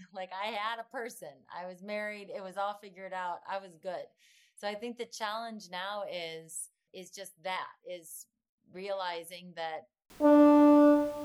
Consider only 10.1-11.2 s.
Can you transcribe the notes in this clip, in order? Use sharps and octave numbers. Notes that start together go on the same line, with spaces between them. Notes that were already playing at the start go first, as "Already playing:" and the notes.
D4